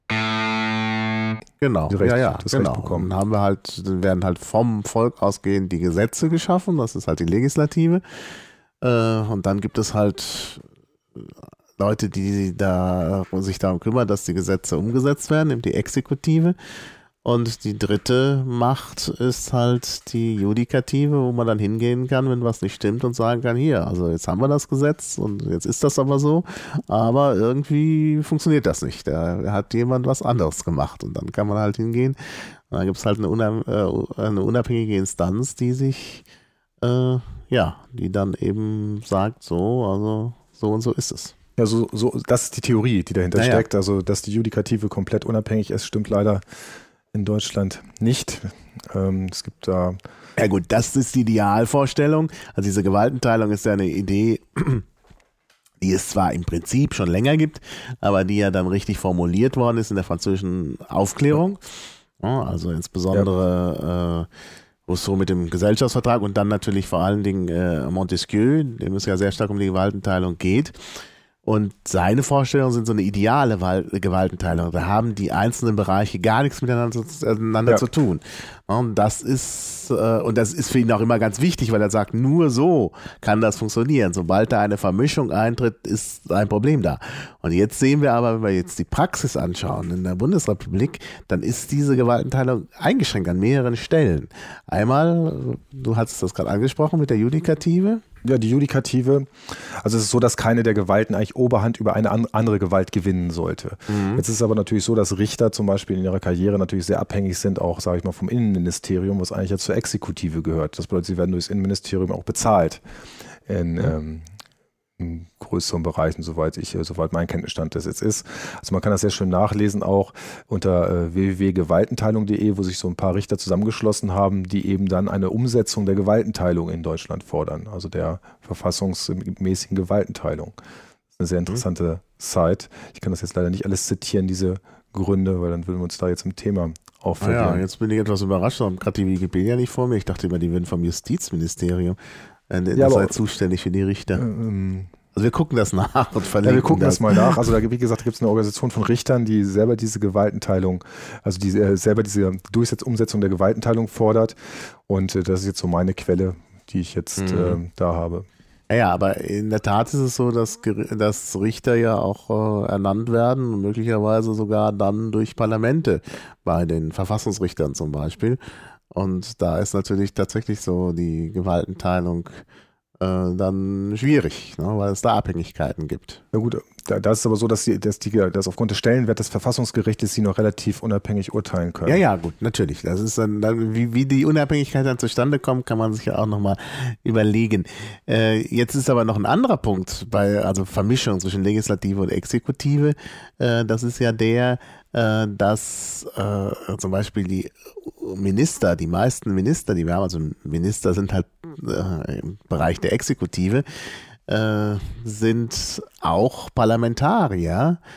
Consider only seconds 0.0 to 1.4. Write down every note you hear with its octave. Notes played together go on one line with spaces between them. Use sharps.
A2